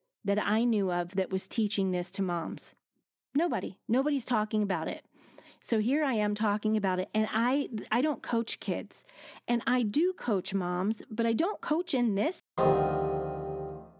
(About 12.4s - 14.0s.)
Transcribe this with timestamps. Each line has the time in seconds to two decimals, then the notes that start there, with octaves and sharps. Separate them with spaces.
12.58 D2 C3 D#3 F3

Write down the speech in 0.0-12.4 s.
that I knew of that was teaching this to moms. Nobody. Nobody's talking about it. So here I am talking about it and I I don't coach kids. And I do coach moms, but I don't coach in this.